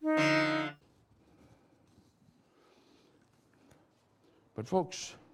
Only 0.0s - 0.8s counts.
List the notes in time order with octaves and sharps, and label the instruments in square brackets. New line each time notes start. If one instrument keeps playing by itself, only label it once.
[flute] D#4
[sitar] D3 F3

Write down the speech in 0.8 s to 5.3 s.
But, folks,